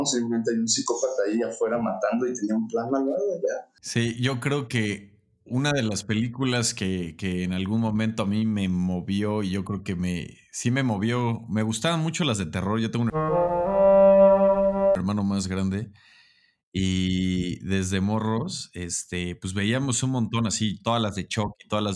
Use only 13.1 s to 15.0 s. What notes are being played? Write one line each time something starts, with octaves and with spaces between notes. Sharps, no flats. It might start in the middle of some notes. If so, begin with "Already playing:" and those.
D#3
F3
F3
G3
G3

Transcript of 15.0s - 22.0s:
hermano más grande y desde morros, este, pues veíamos un montón así, todas las de Chucky, todas las